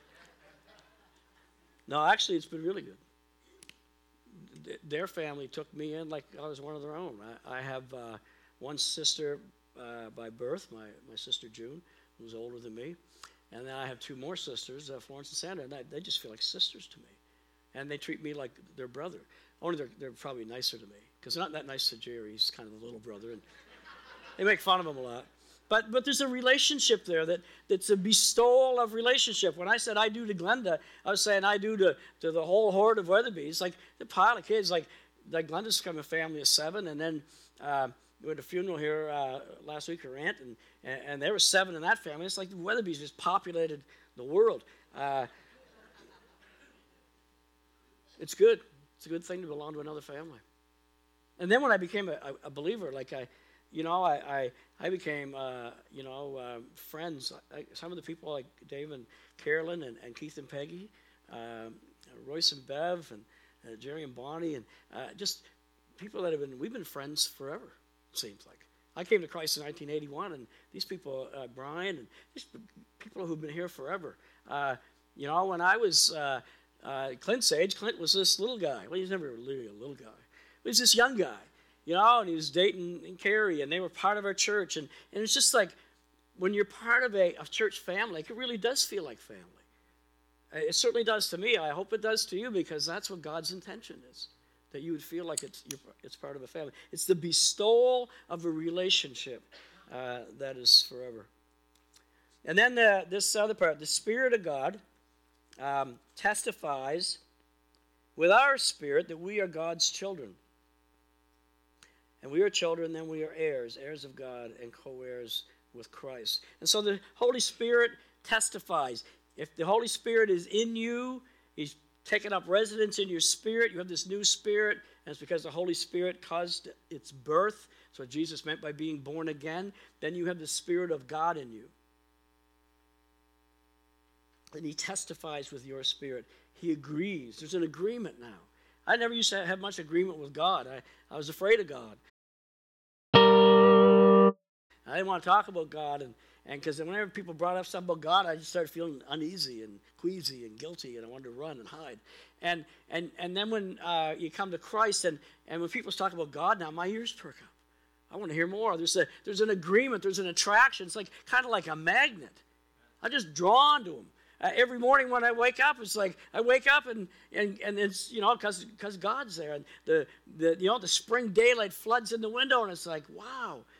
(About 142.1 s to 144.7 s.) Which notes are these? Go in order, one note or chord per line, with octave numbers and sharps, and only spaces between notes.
G3 A#4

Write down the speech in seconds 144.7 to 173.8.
I didn't want to talk about God. And because whenever people brought up something about God, I just started feeling uneasy and queasy and guilty, and I wanted to run and hide. And, and, and then when uh, you come to Christ, and, and when people talk about God now, my ears perk up. I want to hear more. There's, a, there's an agreement, there's an attraction. It's like kind of like a magnet. I'm just drawn to Him. Uh, every morning when I wake up, it's like I wake up and and, and it's you know because because God's there and the the you know the spring daylight floods in the window and it's like wow